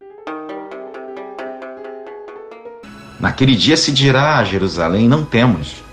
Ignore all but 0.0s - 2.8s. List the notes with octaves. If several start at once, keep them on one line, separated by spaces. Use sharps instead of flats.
G4
G#4
A4
D#3 A#4
G3
A#4
C3
G#4
A4
C3
G4
G3 G#4
C3 G#4
G4
C3
G#4
C3
B2 G#4
B2
A4
A#3
A#4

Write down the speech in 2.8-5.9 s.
Naquele dia se dirá a Jerusalém: Não temas,